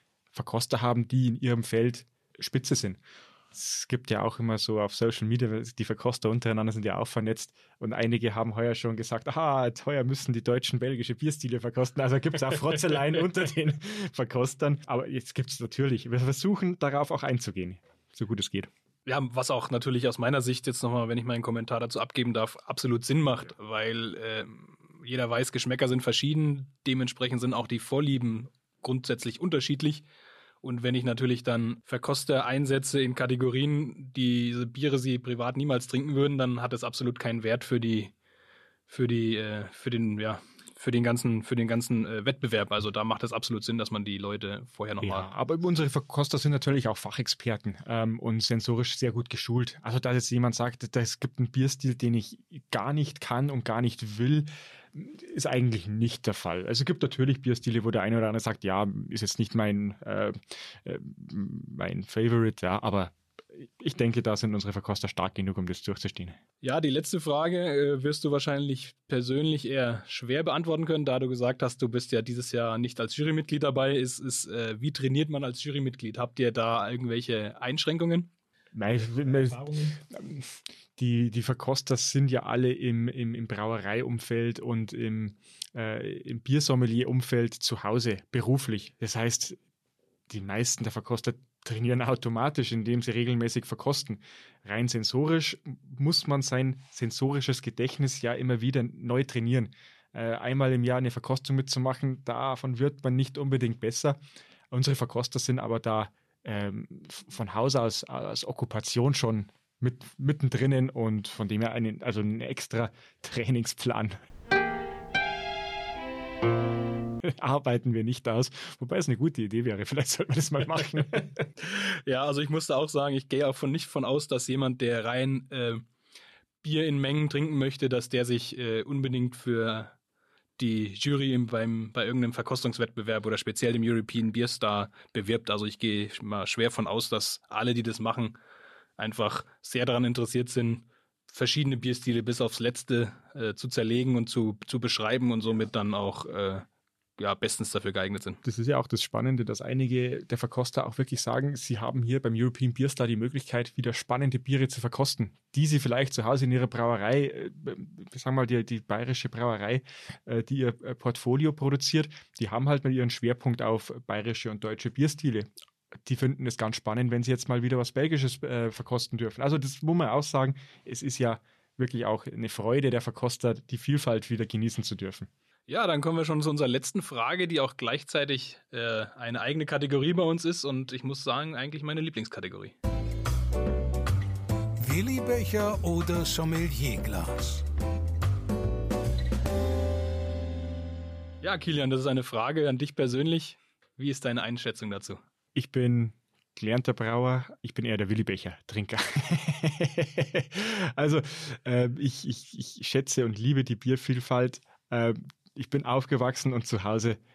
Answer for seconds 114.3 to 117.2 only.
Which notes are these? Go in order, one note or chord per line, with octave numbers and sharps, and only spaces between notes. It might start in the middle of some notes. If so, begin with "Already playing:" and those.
E3 A#3 G4 G#4
E5 F5 G5 G#5
C4 E4
A#2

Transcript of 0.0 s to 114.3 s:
Verkoster haben, die in ihrem Feld spitze sind. Es gibt ja auch immer so auf Social Media, die Verkoster untereinander sind ja auch vernetzt und einige haben heuer schon gesagt, aha, heuer müssen die deutschen belgische Bierstile verkosten. Also gibt es auch Frotzeleien unter den Verkostern. Aber jetzt gibt es natürlich, wir versuchen darauf auch einzugehen, so gut es geht. Ja, was auch natürlich aus meiner Sicht jetzt nochmal, wenn ich meinen Kommentar dazu abgeben darf, absolut Sinn macht, weil äh, jeder weiß, Geschmäcker sind verschieden, dementsprechend sind auch die Vorlieben grundsätzlich unterschiedlich. Und wenn ich natürlich dann Verkoster einsetze in Kategorien, die diese Biere sie privat niemals trinken würden, dann hat es absolut keinen Wert für die, für die, äh, für den, ja, für den ganzen, für den ganzen äh, Wettbewerb. Also da macht es absolut Sinn, dass man die Leute vorher nochmal. Ja, aber unsere Verkoster sind natürlich auch Fachexperten ähm, und sensorisch sehr gut geschult. Also dass jetzt jemand sagt, es gibt einen Bierstil, den ich gar nicht kann und gar nicht will, ist eigentlich nicht der Fall. Also es gibt natürlich Bierstile, wo der eine oder andere sagt, ja, ist jetzt nicht mein, äh, äh mein Favorite, ja, aber ich denke, da sind unsere Verkoster stark genug, um das durchzustehen. Ja, die letzte Frage äh, wirst du wahrscheinlich persönlich eher schwer beantworten können, da du gesagt hast, du bist ja dieses Jahr nicht als Jurymitglied dabei. Ist, ist, äh, wie trainiert man als Jurymitglied? Habt ihr da irgendwelche Einschränkungen? Nein, die, die Verkoster sind ja alle im, im, im Brauereiumfeld und im, äh, im Biersommelier-Umfeld zu Hause, beruflich. Das heißt, die meisten der Verkoster trainieren automatisch, indem sie regelmäßig verkosten. Rein sensorisch muss man sein sensorisches Gedächtnis ja immer wieder neu trainieren. Äh, einmal im Jahr eine Verkostung mitzumachen, davon wird man nicht unbedingt besser. Unsere Verkoster sind aber da ähm, von Haus aus als Okkupation schon mit, mittendrin und von dem her einen, also einen extra Trainingsplan